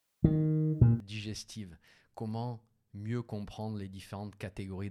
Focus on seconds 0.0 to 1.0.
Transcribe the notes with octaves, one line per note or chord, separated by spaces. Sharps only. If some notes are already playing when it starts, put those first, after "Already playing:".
D#3
A#2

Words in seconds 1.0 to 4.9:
digestives. Comment mieux comprendre les différentes catégories